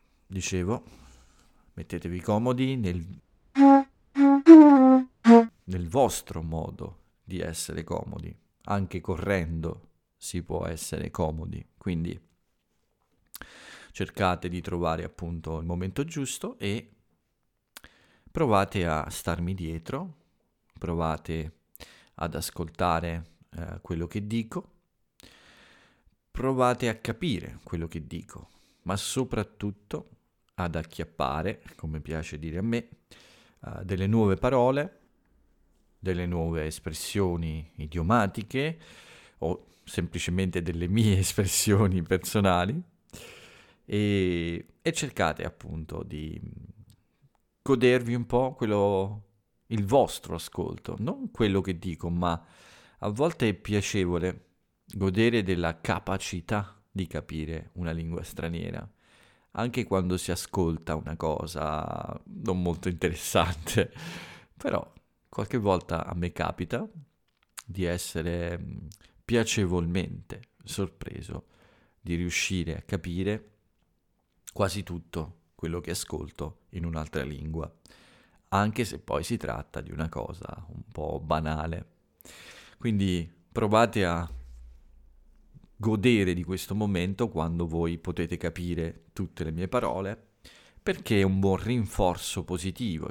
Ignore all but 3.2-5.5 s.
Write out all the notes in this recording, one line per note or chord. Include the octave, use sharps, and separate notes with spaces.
C#4
C#4
E4
D#4
D4
C#4
C4
A#3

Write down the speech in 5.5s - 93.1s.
nel vostro modo di essere comodi. Anche correndo si può essere comodi. Quindi cercate di trovare appunto il momento giusto e provate a starmi dietro, provate ad ascoltare eh, quello che dico, provate a capire quello che dico, ma soprattutto ad acchiappare, come piace dire a me, uh, delle nuove parole, delle nuove espressioni idiomatiche o semplicemente delle mie espressioni personali e, e cercate appunto di godervi un po' quello, il vostro ascolto, non quello che dico, ma a volte è piacevole godere della capacità di capire una lingua straniera anche quando si ascolta una cosa non molto interessante, però qualche volta a me capita di essere mm, piacevolmente sorpreso di riuscire a capire quasi tutto quello che ascolto in un'altra lingua, anche se poi si tratta di una cosa un po' banale. Quindi provate a godere di questo momento quando voi potete capire tutte le mie parole, perché è un buon rinforzo positivo,